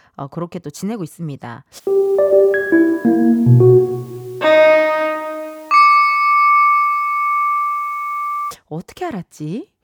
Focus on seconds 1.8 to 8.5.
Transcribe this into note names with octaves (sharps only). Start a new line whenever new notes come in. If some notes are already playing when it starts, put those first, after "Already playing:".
G4
D5
G4
G#6
E4
A#3
B2
F#4
D#4
D6 C#7